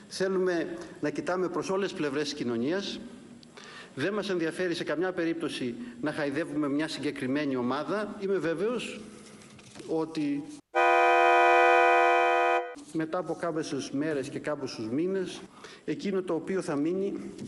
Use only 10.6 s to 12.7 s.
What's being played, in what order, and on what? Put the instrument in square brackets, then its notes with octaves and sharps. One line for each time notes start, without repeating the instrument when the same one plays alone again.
[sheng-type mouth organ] F4 B4 D#5 G5